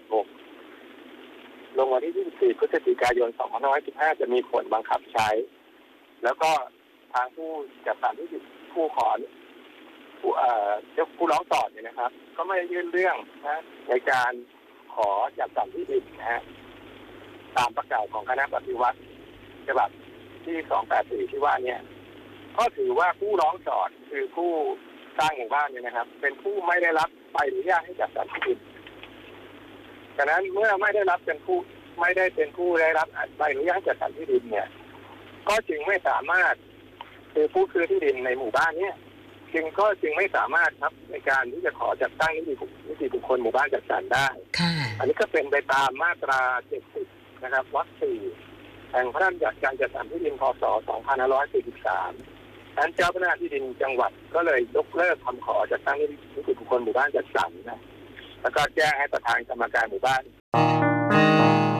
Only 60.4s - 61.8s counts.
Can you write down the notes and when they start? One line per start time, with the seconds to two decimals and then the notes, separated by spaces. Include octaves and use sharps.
60.54 A#2 D#3
60.82 D4
61.10 D#3 G#3
61.39 A#2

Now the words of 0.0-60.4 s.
286 ลงวันที่ 24 พฤศจิกายน 2515 จะมีผลบังคับใช้ แล้วก็ทางผู้จัดสรรที่ดินผู้ขอผู้เอ่อเจ้าผู้ร้องต่อเนี่ยนะครับ ก็ไม่ได้ยื่นเรื่องนะในการขอจัดสรรที่ดินนะฮะตามประกาศของคณะปฏิวัติฉบับที่ 284ที่ว่าเนี่ย ก็ถือว่าผู้ร้องจอดคือผู้สร้างหมู่บ้านเนี่ยนะครับ เป็นผู้ไม่ได้รับใบอนุญาตให้จัดสรรที่ดินฉะนั้นเมื่อไม่ได้รับเป็นผู้ไม่ได้เป็นผู้ได้รับใบอนุญาตจัดสรรที่ดินเนี่ยก็จึงไม่สามารถคือผู้ซื้อที่ดินในหมู่บ้านเนี่ยจึงก็จึงไม่สามารถครับในการที่จะขอจัดตั้งนิติบุคนิติบุคคลหมู่บ้านจัดสรรได้ค่ะ อันนี้ก็เป็นไปตามมาตรา 70 นะครับวรรคสี่ แห่งพระราชบัญญัติการจัดสรรที่ดินพศ 2543นั้นเจ้าพนักงานที่ดินจังหวัดก็เลยยกเลิกคำขอจัดตั้งนิ ติบุคคลหมู่บ้านจัดสรรนะแล้วก็แจ้งให้ประธานกรรมการหมู่บ้าน